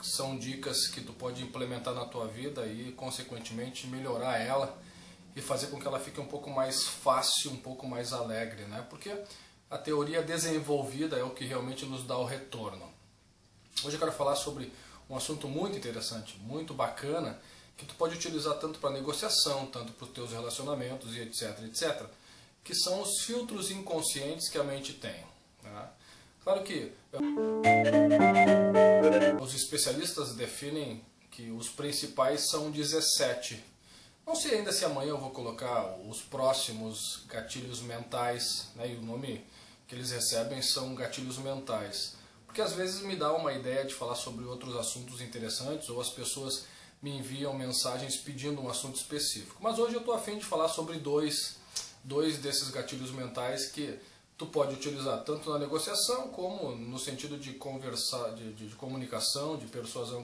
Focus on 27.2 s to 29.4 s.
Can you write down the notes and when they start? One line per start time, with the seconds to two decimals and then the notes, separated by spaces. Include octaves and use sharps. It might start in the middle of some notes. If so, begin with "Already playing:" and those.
Already playing: D4
27.37 A3
27.64 A2 F5
27.84 D5
27.92 D4 D#5
28.10 D#5
28.19 G3 F5
28.34 F5
28.47 G3 D#5
28.74 A4 D#5
29.01 D#4 A#4
29.11 C5
29.20 D5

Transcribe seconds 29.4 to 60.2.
os especialistas definem que os principais são 17. Não sei ainda se amanhã eu vou colocar os próximos gatilhos mentais, né? e o nome que eles recebem são gatilhos mentais porque às vezes me dá uma ideia de falar sobre outros assuntos interessantes ou as pessoas me enviam mensagens pedindo um assunto específico. Mas hoje eu estou afim de falar sobre dois, dois desses gatilhos mentais que tu pode utilizar tanto na negociação como no sentido de conversar, de, de, de comunicação, de persuasão